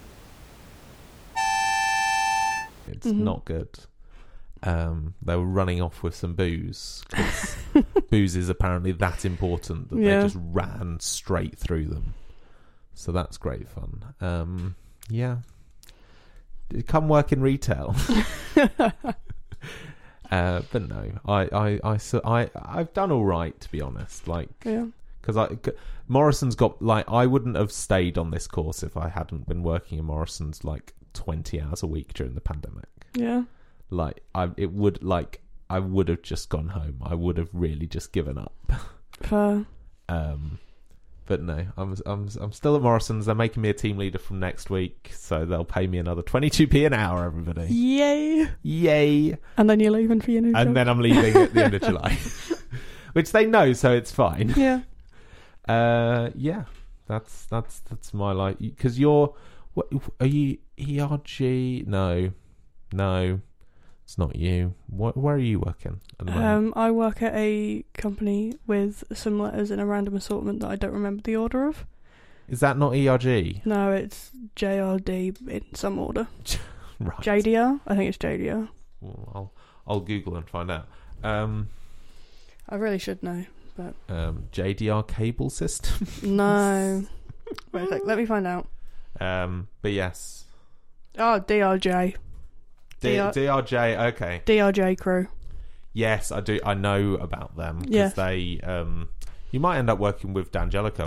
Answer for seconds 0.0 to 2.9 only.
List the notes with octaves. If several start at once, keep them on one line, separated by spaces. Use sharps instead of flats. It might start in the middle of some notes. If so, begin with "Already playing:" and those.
G5 A5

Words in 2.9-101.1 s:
It's Mhm. not good. Um, they were running off with some booze booze is apparently that important that Yeah. they just ran straight through them. So that's great fun. Um, yeah, come work in retail. uh, but no, I, I, I, I, I've done all right to be honest. Like, Yeah. Because I, Morrison's got like I wouldn't have stayed on this course if I hadn't been working in Morrison's like twenty hours a week during the pandemic. Yeah. Like, I, it would like I would have just gone home. I would have really just given up. Fair. Um, but no, I'm I'm I'm still at Morrison's. They're making me a team leader from next week, so they'll pay me another twenty two p an hour. Everybody, Yay. yay! And then you're leaving for your new job. And then I'm leaving at the end of July, which they know, so it's fine. Yeah. Uh, yeah, that's that's that's my life. Because you're, what are you? ERG? No, no, it's not you. What, where are you working? Um, I work at a company with some letters in a random assortment that I don't remember the order of. Is that not ERG? No, it's JRD in some order. Right. JDR? I think it's JDR. Well, I'll I'll Google and find out. Um, I really should know, but um, JDR cable system. no. Wait a sec, let me find out. um, but yes, Oh, DRJ. D- DR DRJ. Okay. DRJ crew. Yes, I do. I know about them because Yeah. they. Um, you might end up working with D'Angelico.